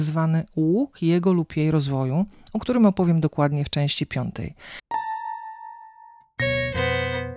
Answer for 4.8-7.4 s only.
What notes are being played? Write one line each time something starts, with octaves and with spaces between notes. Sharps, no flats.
A5 A#5
D1 B2 C#5 A#6
F2 B2 B3 C5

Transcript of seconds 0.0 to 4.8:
zwany łuk jego lub jej rozwoju, o którym opowiem dokładnie w części piątej.